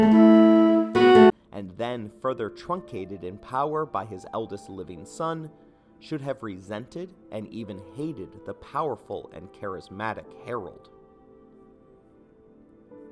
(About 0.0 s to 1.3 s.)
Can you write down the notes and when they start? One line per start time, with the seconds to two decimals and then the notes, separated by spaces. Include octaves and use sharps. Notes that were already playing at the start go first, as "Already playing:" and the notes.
Already playing: A3
0.13 E4
0.95 B3 F#4
1.15 A3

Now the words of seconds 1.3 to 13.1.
and then further truncated in power by his eldest living son, should have resented and even hated the powerful and charismatic Harold.